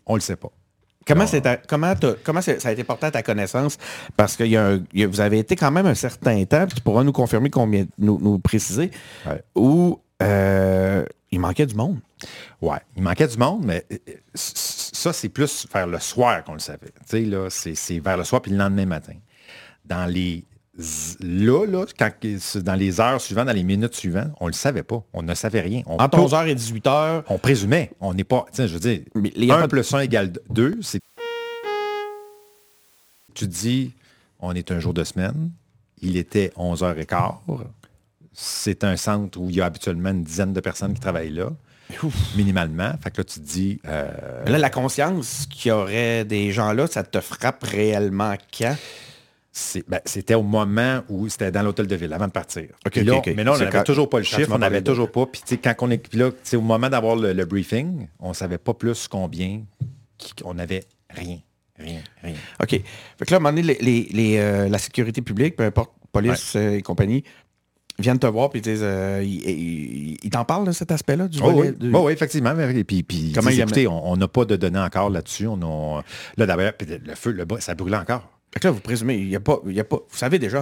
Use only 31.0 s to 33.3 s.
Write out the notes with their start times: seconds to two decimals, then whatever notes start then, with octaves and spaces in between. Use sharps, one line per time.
31.19 A#4
31.65 G#4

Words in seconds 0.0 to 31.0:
On le sait pas. Comment, c'est ça a été porté à ta connaissance? Parce que il y a un- il y a- vous avez été quand même un certain temps, tu pourras nous confirmer combien, nous, nous préciser, Ouais. où euh, il manquait du monde. Ouais, il manquait du monde, mais euh, euh, ça, c'est plus vers le soir qu'on le savait. Tu sais, là, c'est vers le soir puis le lendemain matin. Dans les là, là, quand, dans les heures suivantes, dans les minutes suivantes, on le savait pas. On ne savait rien. On, Entre 11h et 18h, on présumait. On n'est pas. Je veux dire, Mais il y a 1 pas de- plus 1 égale 2, c'est